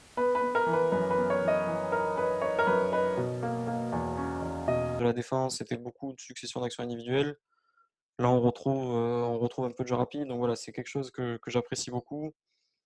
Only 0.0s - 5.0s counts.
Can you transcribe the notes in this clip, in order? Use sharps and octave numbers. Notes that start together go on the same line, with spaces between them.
B3 B4
B4
B3
A#4
E3
B4
F#2 B4
B4
B3
C#5
E3
D#5
E3
D#4 A#4
D#4 B4
D#4 C#5
A#4
F#2 B4
D#4 B4
B2
A#3
A#3
E2
C#4
E2
B2 D#5